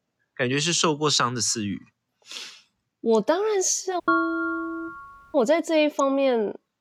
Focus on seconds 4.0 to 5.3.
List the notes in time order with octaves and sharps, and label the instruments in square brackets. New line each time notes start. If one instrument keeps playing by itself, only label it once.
[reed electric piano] E4 [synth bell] C#6 F6